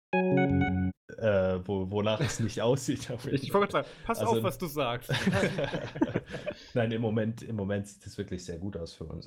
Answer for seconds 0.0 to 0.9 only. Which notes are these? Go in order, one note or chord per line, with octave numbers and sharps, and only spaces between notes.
F#3 G#5
C#3
F#5
F#2
F#5
F#2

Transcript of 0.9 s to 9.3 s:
äh, wo, wonach es nicht aussieht. Ich wollte sagen, pass also, auf, was du sagst. Nein, im Moment, im Moment sieht es wirklich sehr gut aus für uns.